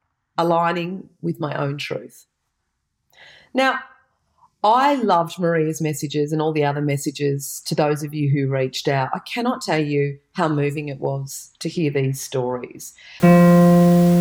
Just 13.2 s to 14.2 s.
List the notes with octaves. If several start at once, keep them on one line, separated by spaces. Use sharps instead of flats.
F3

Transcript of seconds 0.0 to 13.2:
aligning with my own truth. Now, I loved Maria's messages and all the other messages to those of you who reached out. I cannot tell you how moving it was to hear these stories.